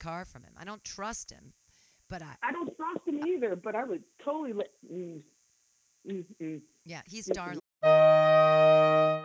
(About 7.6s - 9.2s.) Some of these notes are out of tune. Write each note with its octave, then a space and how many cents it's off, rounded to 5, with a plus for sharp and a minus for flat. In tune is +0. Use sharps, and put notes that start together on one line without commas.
D#3 +0 D#5 +10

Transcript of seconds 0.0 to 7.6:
car from him. I don't trust him, but I I don't trust him either, but I would totally let. Mm, mm, mm, yeah, he's darling.